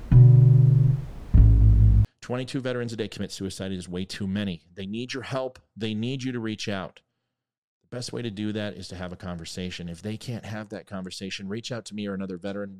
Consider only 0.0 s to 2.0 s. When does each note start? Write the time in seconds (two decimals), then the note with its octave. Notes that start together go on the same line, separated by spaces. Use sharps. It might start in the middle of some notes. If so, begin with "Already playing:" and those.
0.11 B2 D3
1.34 A1 G#2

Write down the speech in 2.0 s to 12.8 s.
22 veterans a day commit suicide is way too many. They need your help, they need you to reach out. The best way to do that is to have a conversation. If they can't have that conversation, reach out to me or another veteran.